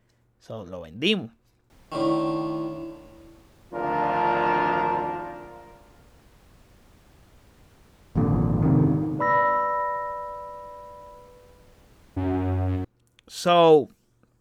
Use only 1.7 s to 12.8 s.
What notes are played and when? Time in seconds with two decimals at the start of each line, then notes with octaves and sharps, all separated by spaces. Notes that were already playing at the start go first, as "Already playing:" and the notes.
1.92 A2 D3 D#3
3.72 G#1 D2 F3 D4 F4 A#4
8.16 G#1 F2 A#2 D3
8.62 G#2 C3 D#3
9.19 B4 D5 B5 E6 A#6
12.16 F#2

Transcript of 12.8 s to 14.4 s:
So,